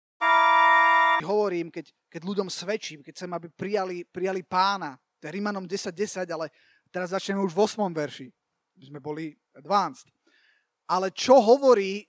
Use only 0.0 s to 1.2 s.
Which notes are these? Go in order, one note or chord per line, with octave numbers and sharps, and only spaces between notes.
E4 F5 A#5 D6